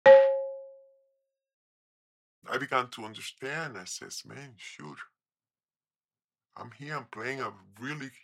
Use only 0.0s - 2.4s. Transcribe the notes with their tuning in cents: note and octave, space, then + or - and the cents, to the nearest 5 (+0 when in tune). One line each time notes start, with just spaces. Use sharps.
C#5 -40 G#5 +40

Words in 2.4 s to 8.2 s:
I began to understand. I says, man, shoot, I'm here. I'm playing a really